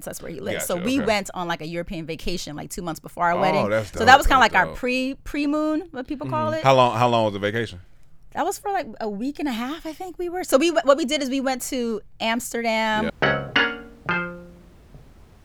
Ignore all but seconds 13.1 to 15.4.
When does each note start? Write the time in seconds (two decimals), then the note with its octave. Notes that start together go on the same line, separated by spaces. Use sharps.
13.22 C#2 F#3 C4 C#4 F#5
13.56 A#3 C#4 D4 G#4 F#5 A#5
14.09 F3 C5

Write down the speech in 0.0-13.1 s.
That's where he lived. so we okay. went on like a European vacation, like two months before our Oh, wedding. that's so that was kind of that's like our pre pre moon, what people call it. How long? How long was the vacation? That was for like a week and a half, I think we were. So we what we did is we went to Amsterdam, Yeah.